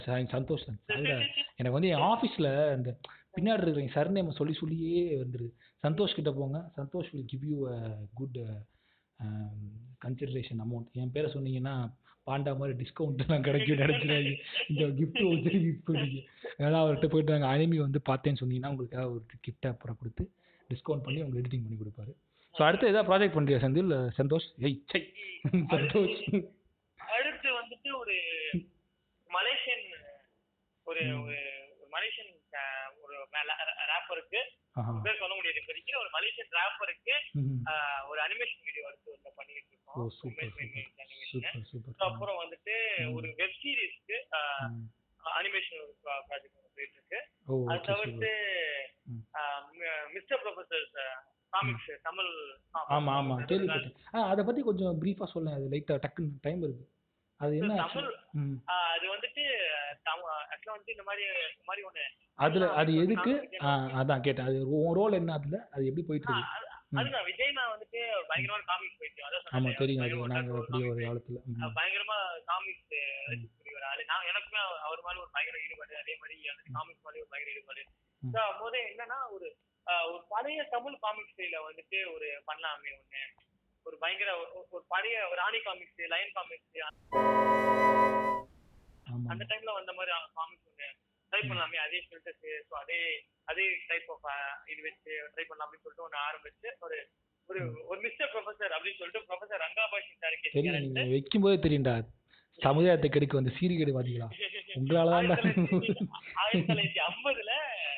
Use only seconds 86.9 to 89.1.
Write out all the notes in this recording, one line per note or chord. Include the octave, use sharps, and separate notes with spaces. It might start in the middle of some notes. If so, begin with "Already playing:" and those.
A2 C3 A3 C#5 D#5 B5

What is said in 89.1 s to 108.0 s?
அந்த டைம்ல வந்த மாதிரி காமிக்ஸ் ஒண்ணு ட்ரை பண்ணலாமே. அதே ஃபில்டர்ஸ் ஸோ அதே அதே டைப் ஆஃப் இது வச்சு ட்ரை பண்ணலாம் அப்படின்னு சொல்லிட்டு ஒன்று ஆரம்பிச்சு ஒரு ஒரு ஒரு மிஸ்டர் ப்ரொஃபசர் அப்படின்னு சொல்லிட்டு ப்ரொஃபசர் ரங்காபாஷி தெரியும் சாருக்கு நீங்கள் வைக்கும்போதே தெரியும்டா சமுதாயத்தை கெடுக்க வந்து சீர்கேடு பார்த்தீங்களா உங்களால. ஆயிரத்தி தொள்ளாயிரத்தி ஐம்பதுல